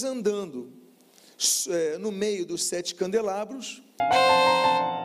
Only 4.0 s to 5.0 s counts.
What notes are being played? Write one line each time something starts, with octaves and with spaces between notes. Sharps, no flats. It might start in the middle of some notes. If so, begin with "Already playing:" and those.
Already playing: F5 G#5
C5 F#5
A5
A#5
A5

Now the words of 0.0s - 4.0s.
andando é, no meio dos sete candelabros.